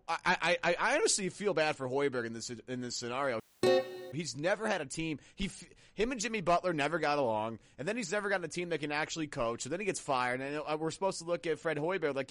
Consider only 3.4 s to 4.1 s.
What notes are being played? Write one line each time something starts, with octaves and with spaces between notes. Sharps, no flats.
C4 F#4